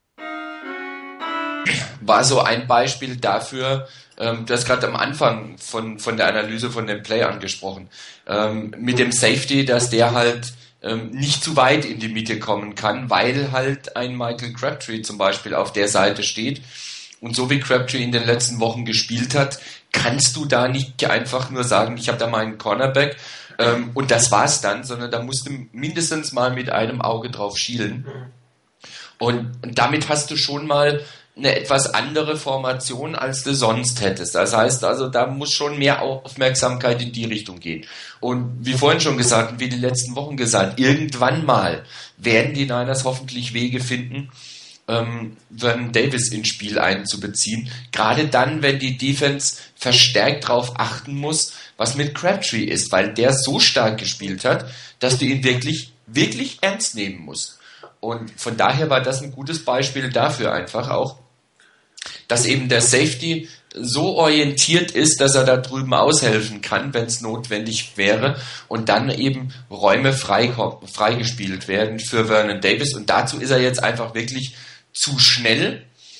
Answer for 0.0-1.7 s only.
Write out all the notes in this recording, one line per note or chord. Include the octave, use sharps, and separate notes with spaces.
D#4 F5
C#4 F#4
D4 E4